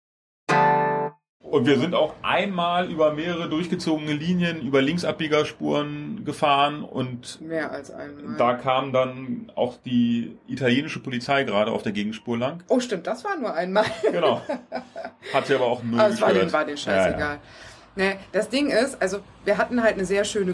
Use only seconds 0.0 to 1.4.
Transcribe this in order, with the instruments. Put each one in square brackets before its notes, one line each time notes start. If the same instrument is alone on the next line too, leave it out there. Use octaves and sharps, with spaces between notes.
[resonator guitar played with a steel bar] D3 F3 G3 A3 B3 D4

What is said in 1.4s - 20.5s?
Und wir sind auch einmal über mehrere durchgezogene Linien, über Linksabbiegerspuren gefahren und Mehr als einmal. da kam dann auch die italienische Polizei gerade auf der Gegenspur lang. oh, stimmt, das war nur einmal. Genau. Hat sie aber auch null Aber es war gestört. den, war den scheißegal. Nee, das Ding ist, also wir hatten halt eine sehr schöne